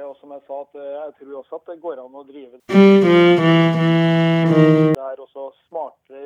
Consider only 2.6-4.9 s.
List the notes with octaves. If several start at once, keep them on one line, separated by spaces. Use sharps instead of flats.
G3
F3
E3
E3
D#3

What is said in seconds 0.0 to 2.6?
og som Jeg sa, at jeg tror også at det går an å drive